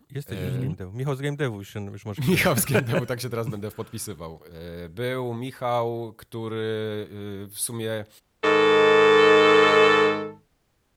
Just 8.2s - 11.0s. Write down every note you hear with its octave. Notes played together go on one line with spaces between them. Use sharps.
G#2 D#3 A4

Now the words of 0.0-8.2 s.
Jesteś e... z game devu. Michał z game devu już, już może. Michał z game devu, tak się teraz będę podpisywał. E, był Michał, który w sumie